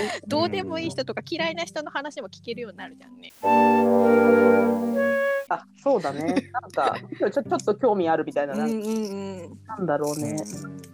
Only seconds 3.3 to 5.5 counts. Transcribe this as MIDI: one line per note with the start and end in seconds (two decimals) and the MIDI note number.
3.44 5.11 43
3.44 5.25 58
3.44 3.80 81
4.00 4.65 70
4.94 5.38 73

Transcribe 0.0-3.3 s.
どうでもいい人とか嫌いな人の話も聞けるようになるじゃんね。